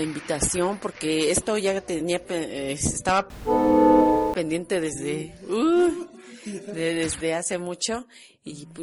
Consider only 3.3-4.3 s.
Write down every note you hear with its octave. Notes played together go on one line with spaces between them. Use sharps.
G#2 B3 A4